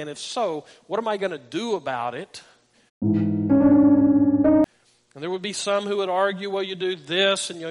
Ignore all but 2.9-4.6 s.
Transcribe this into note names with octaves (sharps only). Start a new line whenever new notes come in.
G#2 E3
C#4
D4
C#4
D4
D#4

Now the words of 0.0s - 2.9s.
And if so, what am I going to do about it?